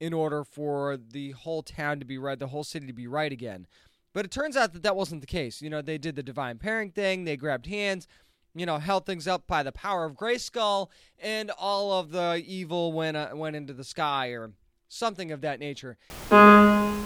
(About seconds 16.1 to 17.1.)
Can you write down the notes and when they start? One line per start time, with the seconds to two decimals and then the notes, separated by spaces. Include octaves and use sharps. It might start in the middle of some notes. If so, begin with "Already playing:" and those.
16.32 G#3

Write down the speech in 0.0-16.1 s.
in order for the whole town to be right, the whole city to be right again. But it turns out that that wasn't the case. You know, they did the divine pairing thing, they grabbed hands, you know, held things up by the power of Grayskull, and all of the evil went uh, went into the sky or something of that nature.